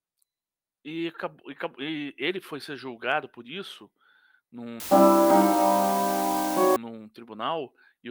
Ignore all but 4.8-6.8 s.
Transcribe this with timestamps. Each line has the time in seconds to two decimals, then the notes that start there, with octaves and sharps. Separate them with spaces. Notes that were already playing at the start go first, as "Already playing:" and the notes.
4.91 G3 C4 D4 E4
5.30 G3 D#4 F5
6.56 F#4 C#5 F#5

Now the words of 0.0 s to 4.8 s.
E, e ele foi ser julgado por isso num,